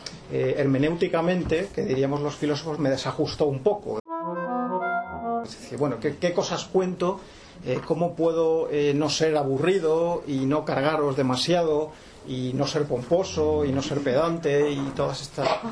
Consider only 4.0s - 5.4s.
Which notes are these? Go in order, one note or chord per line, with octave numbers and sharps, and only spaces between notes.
E4
F3
C5
B3
F#3
F5
E2
A#3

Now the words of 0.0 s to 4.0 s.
eh, hermenéuticamente, que diríamos los filósofos, me desajustó un poco.